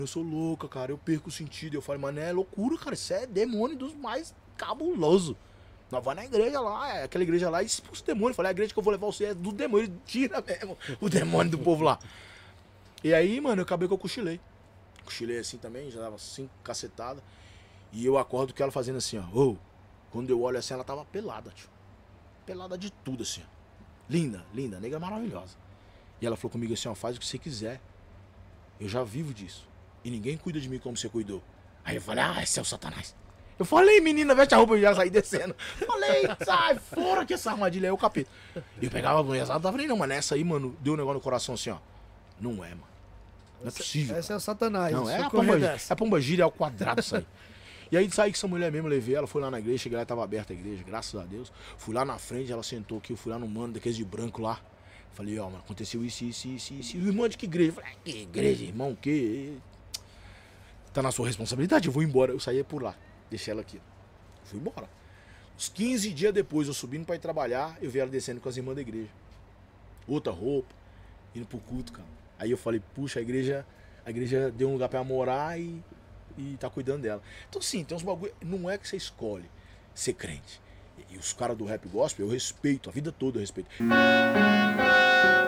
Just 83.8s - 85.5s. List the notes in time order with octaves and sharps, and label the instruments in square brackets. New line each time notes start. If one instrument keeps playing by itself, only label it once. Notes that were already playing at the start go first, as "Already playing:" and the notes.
Already playing: [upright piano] A#2
[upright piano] C#4 [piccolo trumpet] F#4
[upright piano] G#3 [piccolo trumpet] F#4
[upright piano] C4 [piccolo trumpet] F#4
[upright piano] F#3